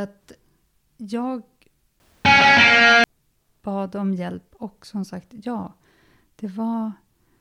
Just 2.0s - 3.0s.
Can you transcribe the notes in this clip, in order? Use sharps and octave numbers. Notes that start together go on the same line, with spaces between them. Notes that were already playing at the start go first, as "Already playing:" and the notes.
C#4
C#4
A#3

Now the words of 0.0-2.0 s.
att jag